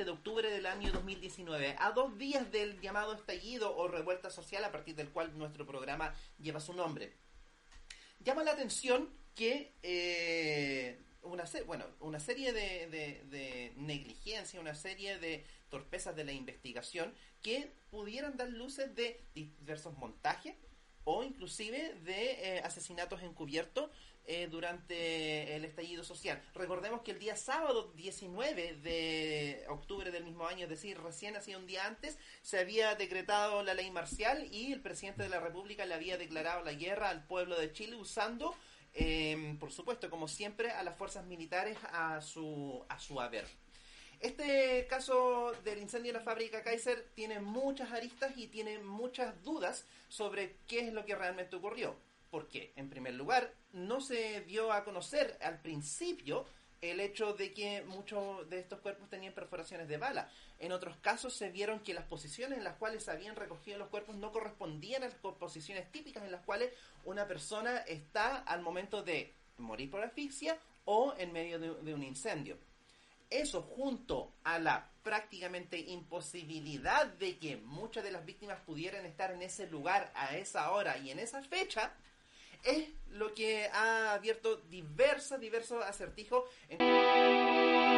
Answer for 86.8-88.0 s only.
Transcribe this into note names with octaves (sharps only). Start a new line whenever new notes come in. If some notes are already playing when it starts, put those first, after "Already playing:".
Already playing: B3 E4 G4
B3 E4 G4